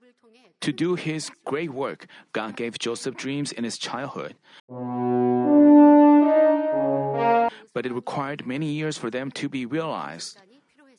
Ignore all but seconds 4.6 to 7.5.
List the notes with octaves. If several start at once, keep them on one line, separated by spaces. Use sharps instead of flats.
B2
D4
D#4
C#3
A#3